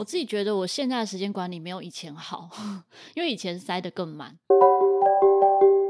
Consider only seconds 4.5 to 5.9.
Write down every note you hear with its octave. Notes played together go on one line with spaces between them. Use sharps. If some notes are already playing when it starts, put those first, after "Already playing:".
Already playing: G4 C#5 F#5
C#5 F#5 B5
G4
D5 G5
G4
D5 G5
G4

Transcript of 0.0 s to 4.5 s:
自己觉得我现在的时间管理没有以前好，因为以前塞得更满。